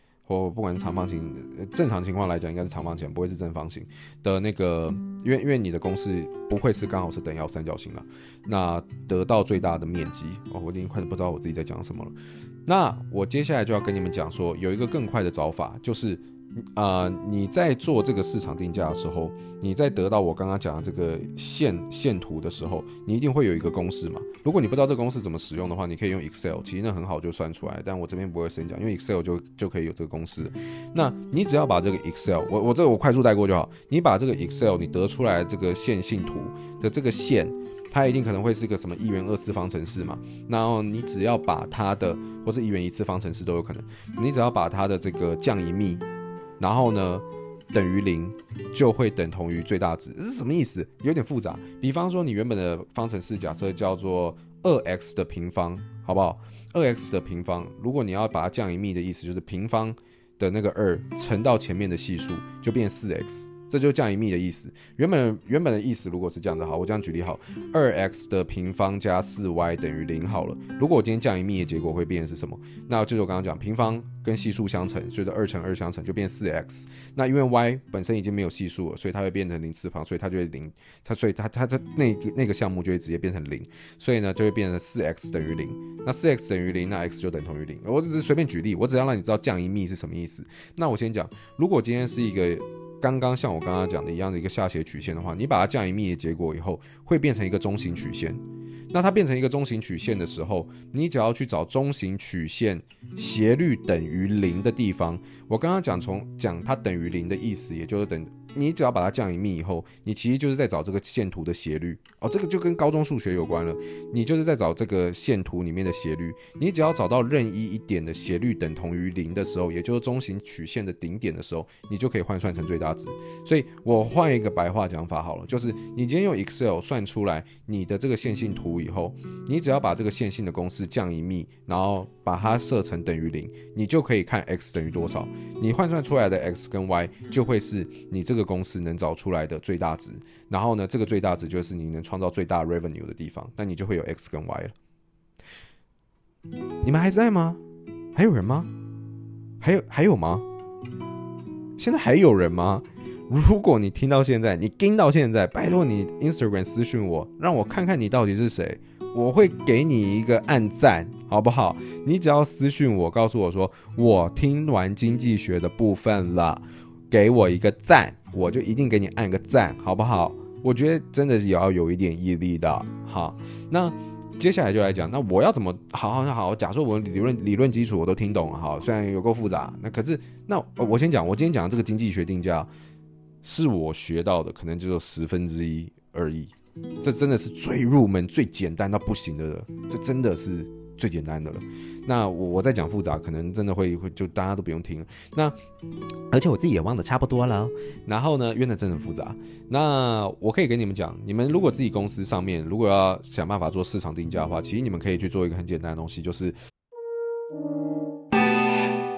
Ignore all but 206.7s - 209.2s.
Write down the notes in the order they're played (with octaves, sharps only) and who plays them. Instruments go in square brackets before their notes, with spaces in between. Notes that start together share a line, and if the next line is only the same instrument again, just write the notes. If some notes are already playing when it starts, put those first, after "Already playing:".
[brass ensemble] A#4
D#3 C#4 D4
[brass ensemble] B2 [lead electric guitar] G3 A5 [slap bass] A3 [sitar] B3 G4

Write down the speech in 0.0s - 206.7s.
或不管是长方形，正常情况来讲应该是长方形，不会是正方形的那个，因为因为你的公式不会是刚好是等腰三角形了，那得到最大的面积哦，我已经快不知道我自己在讲什么了。那我接下来就要跟你们讲说，有一个更快的找法，就是。呃，你在做这个市场定价的时候，你在得到我刚刚讲的这个线线图的时候，你一定会有一个公式嘛。如果你不知道这个公式怎么使用的话，你可以用 Excel，其实那很好就算出来。但我这边不会深讲，因为 Excel 就就可以有这个公式。那你只要把这个 Excel，我我这个我快速带过就好。你把这个 Excel 你得出来这个线性图 的这个线，它一定可能会是个什么一元二次方程式嘛。然后你只要把它的，或是一元一次方程式都有可能，你只要把它的这个降一幂。然后呢，等于零就会等同于最大值，这是什么意思？有点复杂。比方说，你原本的方程式假设叫做二 x 的平方，好不好？二 x 的平方，如果你要把它降一幂的意思，就是平方 的那个二乘到前面的系数，就变四 x。这就降一幂的意思。原本原本的意思如果是这样的，好，我这样举例好，二 x 的平方加四 y 等于零好了。如果我今天降一幂的结果会变成是什么？那就是我刚刚讲，平方跟系数相乘，所以二乘二相乘就变四 x。那因为 y 本身已经没有系数了，所以它会变成零次方，所以它就会零，它所以它它它那个那个项目就会直接变成零，所以呢就会变成四 x 等于零。那四 x 等于零，那 x 就等同于零。我只是随便举例，我只要让你知道降一幂是什么意思。那我先讲，如果今天是一个。刚刚像我刚刚讲的一样的一个下斜曲线的话，你把它降一幂的结果以后，会变成一个中型曲线。那它变成一个中型曲线的时候，你只要去找中型曲线斜率等于零的地方。我刚刚讲从讲它等于零的意思，也就是等。你只要把它降一幂以后，你其实就是在找这个线图的斜率哦，这个就跟高中数学有关了。你就是在找这个线图里面的斜率，你只要找到任意一点的斜率等同于零的时候，也就是中型曲线的顶点的时候，你就可以换算成最大值。所以我换一个白话讲法好了，就是你今天用 Excel 算出来你的这个线性图图以后，你只要把这个线性的公式降一幂，然后把它设成等于零，你就可以看 x 等于多少，你换算出来的 x 跟 y 就会是你这个。公式能找出来的最大值，然后呢，这个最大值就是你能创造最大 revenue 的地方，那你就会有 x 跟 y 了。你们还在吗？还有人吗？还有还有吗？现在还有人吗？如果你听到现在，你听到现在，拜托你 Instagram 私讯我，让我看看你到底是谁，我会给你一个按赞，好不好？你只要私讯我，告诉我说我听完经济学的部分了，给我一个赞。我就一定给你按个赞，好不好？我觉得真的是要有一点毅力的。好，那接下来就来讲，那我要怎么好好好好？假设我理论理论基础我都听懂了，哈，虽然有够复杂，那可是那我先讲，我今天讲的这个经济学定价是我学到的，可能只有十分之一而已。这真的是最入门、最简单到不行的了，这真的是最简单的了。那我我再讲复杂，可能真的会会就大家都不用听。那而且我自己也忘得差不多了。然后呢，因为真的很复杂。那我可以跟你们讲，你们如果自己公司上面如果要想办法做市场定价的话，其实你们可以去做一个很简单的东西，就是